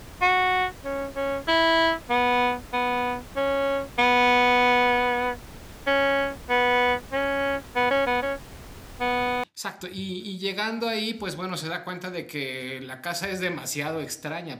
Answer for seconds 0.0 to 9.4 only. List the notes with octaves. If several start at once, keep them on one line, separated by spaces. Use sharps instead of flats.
F#4
C#4
C#4
E4
B3
B3
C#4
B3
C#4
B3
C#4
B3
C#4
B3
C#4
B3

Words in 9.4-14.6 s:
Exacto. Y, llegando ahí, pues bueno, se da cuenta de que la casa es demasiado extraña,